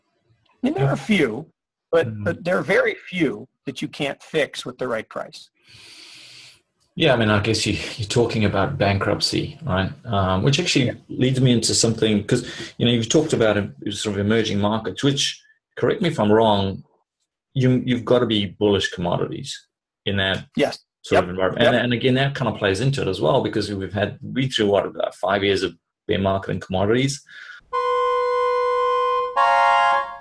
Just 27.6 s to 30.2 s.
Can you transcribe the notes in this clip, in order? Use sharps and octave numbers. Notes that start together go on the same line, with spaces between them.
B4 C6
C#5 F5 G#5 A#5 C6 C#6